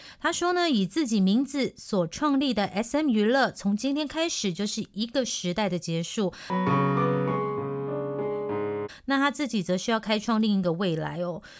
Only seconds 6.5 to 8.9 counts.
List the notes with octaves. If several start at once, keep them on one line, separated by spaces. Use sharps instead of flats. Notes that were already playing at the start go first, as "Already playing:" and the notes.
Already playing: F#3 B3 B5
C#3 C#6
B3 D6
G#3 C#6
C#3
D4
G#3
G#2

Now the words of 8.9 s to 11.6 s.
那他自己则需要开创另一个未来哦。